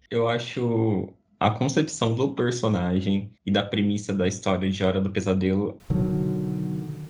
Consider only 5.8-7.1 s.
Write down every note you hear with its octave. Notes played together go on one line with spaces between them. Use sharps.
B2 D3 D#3 F#3